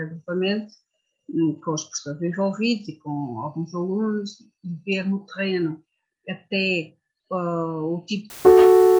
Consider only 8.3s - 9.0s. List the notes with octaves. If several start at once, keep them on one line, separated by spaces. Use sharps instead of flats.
F#4 A4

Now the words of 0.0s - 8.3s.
agrupamento um, com os professores envolvidos e com alguns alunos, e ver no terreno até uh, o tipo